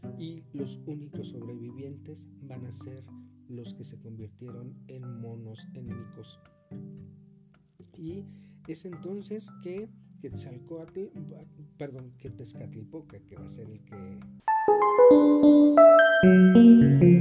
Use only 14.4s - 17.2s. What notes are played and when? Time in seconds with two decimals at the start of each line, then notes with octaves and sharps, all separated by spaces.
14.48 A5
14.68 G#4
14.82 C6
14.98 B4
15.11 D4
15.43 D4
15.77 E5
15.99 G6
16.23 F#3
16.55 A#3
16.81 C#3
17.01 F3